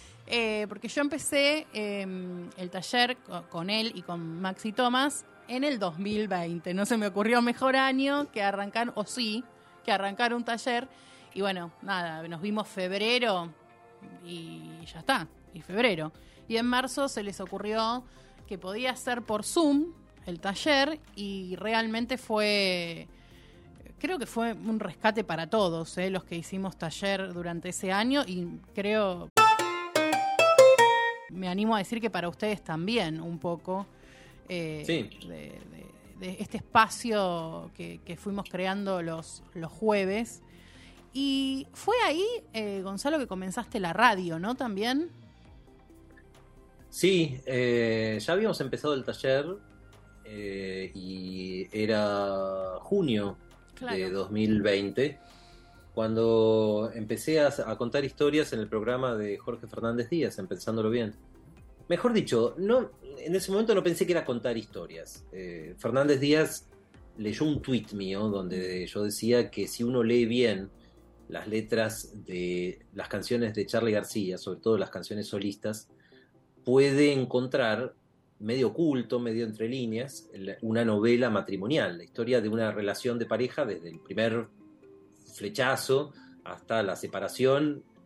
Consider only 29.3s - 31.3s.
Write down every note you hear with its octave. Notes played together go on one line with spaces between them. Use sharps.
A4
F4
D#4
G5
E5
C5
A#4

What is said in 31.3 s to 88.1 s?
me animo a decir que para ustedes también un poco. Eh, sí. de, este espacio que, fuimos creando los, los jueves. Y fue ahí, eh, Gonzalo, que comenzaste la radio, ¿no? También. Sí, eh, ya habíamos empezado el taller y era junio de 2020 cuando empecé a, contar historias en el programa de Jorge Fernández Díaz, en Pensándolo Bien. Mejor dicho, no, en ese momento no pensé que era contar historias. Eh, Fernández Díaz leyó un tuit mío donde yo decía que si uno lee bien las letras de las canciones de Charlie García, sobre todo las canciones solistas, puede encontrar medio oculto, medio entre líneas, una novela matrimonial, la historia de una relación de pareja desde el primer flechazo hasta la separación